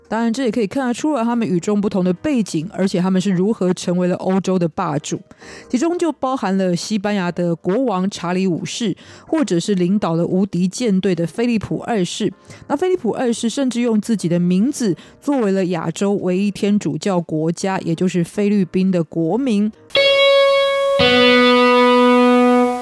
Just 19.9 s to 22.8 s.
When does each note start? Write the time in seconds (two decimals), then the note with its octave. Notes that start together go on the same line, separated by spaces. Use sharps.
19.97 C#5
21.00 B3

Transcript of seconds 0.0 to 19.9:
当然，这也可以看得出来他们与众不同的背景，而且他们是如何成为了欧洲的霸主。其中就包含了西班牙的国王查理五世，或者是领导了无敌舰队的菲利普二世。那菲利普二世甚至用自己的名字作为了亚洲唯一天主教国家，也就是菲律宾的国名。